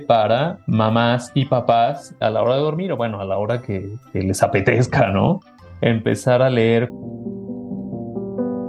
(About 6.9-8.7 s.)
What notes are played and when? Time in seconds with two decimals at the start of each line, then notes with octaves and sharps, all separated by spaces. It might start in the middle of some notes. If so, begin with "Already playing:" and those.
Already playing: C2 G3 B3
7.02 A#2
7.25 G3
7.48 B3
7.71 C2
7.92 A#2
8.15 G3
8.38 B3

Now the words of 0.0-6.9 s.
para mamás y papás a la hora de dormir o bueno, a la hora que, que les apetezca, ¿no? Empezar a leer